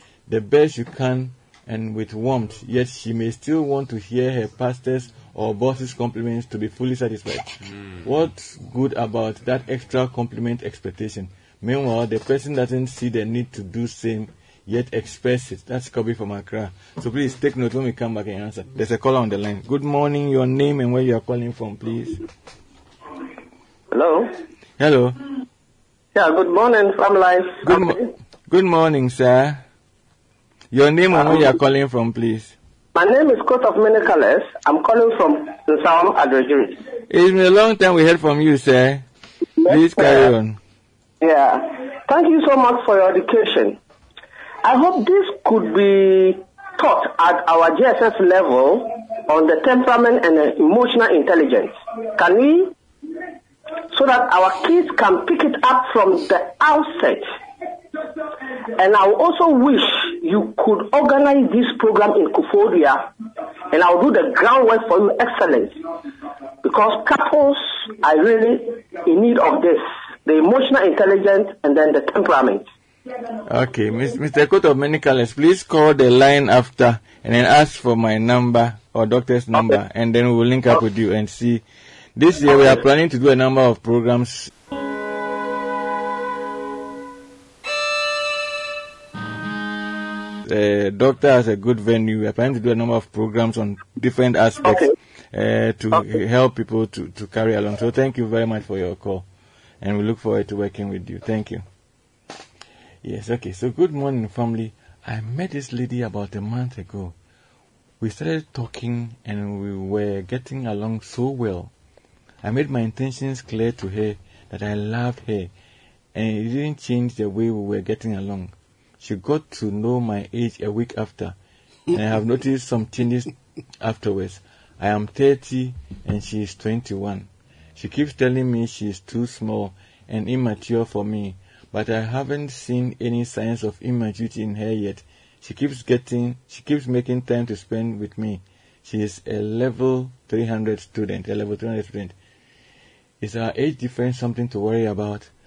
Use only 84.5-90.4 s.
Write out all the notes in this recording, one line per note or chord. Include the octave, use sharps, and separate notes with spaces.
G#3 C#4 B4
D5 E6
A2 G3 D#4
G#3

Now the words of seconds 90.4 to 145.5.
Uh, doctor has a good venue. We are planning to do a number of programs on different aspects uh, to help people to, to carry along. So thank you very much for your call, and we look forward to working with you. Thank you. Yes, okay. So good morning, family. I met this lady about a month ago. We started talking and we were getting along so well. I made my intentions clear to her that I loved her and it didn't change the way we were getting along. She got to know my age a week after and I have noticed some changes afterwards. I am 30 and she is 21. She keeps telling me she is too small and immature for me, but I haven't seen any signs of immaturity in her yet. She keeps getting, she keeps making time to spend with me. She is a level 300 student, a level 300 student. Is our age difference something to worry about?